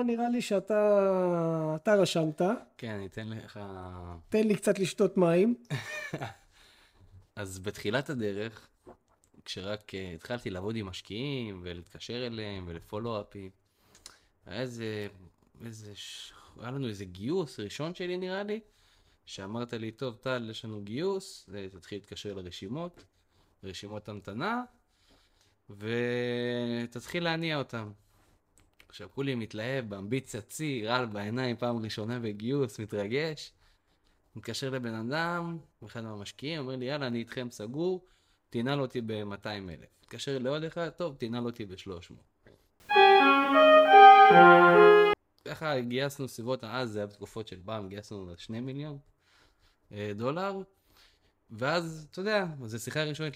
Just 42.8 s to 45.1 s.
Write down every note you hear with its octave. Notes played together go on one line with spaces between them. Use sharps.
G4 G#5
C#4
D#5
G#4 G5
F3
G#4